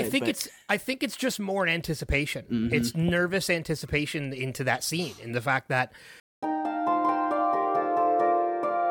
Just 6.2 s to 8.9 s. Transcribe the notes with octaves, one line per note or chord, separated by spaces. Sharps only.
D#4 G5 A#5
F5 A5
F3 A5 C6
G5 A#5 C6
D#4 D5 F5
G4 A#4
F3 F4 A4
A4 C5
F4 A#4 D5
F3 D5 F5